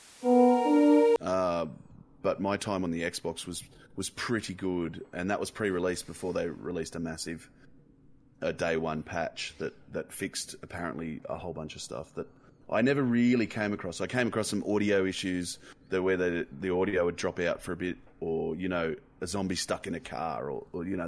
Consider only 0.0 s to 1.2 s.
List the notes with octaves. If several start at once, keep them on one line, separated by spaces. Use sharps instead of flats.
B3 A#4
D4